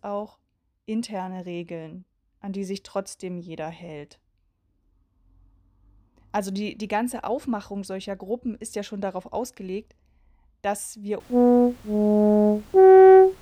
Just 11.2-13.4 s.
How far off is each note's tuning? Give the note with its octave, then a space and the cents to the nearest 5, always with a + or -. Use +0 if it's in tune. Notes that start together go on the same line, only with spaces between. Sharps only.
B3 -20
G#3 +20
F#4 +40